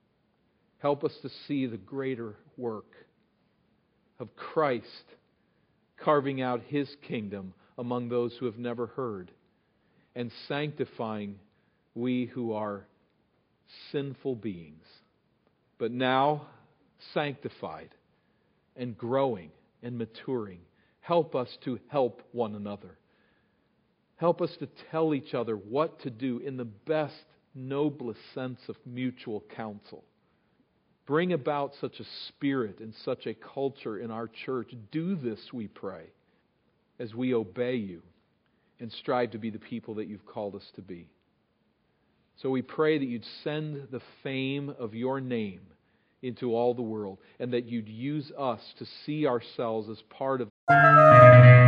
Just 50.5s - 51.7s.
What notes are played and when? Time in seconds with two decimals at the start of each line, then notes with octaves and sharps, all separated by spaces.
50.69 D3 F5
50.83 E5
50.97 D#5
51.11 B2
51.22 B2
51.32 B2
51.43 B2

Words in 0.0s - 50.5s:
Help us to see the greater work of Christ carving out his kingdom among those who have never heard and sanctifying we who are sinful beings, but now sanctified and growing and maturing. Help us to help one another. Help us to tell each other what to do in the best, noblest sense of mutual counsel. Bring about such a spirit and such a culture in our church. Do this, we pray, as we obey you and strive to be the people that you've called us to be. So we pray that you'd send the fame of your name into all the world and that you'd use us to see ourselves as part of